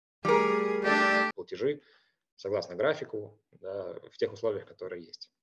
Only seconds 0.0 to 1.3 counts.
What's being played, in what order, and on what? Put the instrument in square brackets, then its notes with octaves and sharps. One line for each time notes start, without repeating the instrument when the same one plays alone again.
[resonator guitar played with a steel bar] G3 A#4 [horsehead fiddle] A3 [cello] G#4
[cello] A3 D4 [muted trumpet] G4 [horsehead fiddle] A4 D5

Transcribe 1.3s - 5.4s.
платежи согласно графику да, в тех условиях, которые есть.